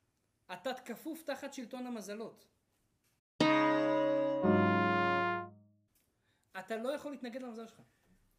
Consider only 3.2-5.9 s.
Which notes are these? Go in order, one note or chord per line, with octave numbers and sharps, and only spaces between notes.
C#3 G#3 D#4
G#2 F#3 F4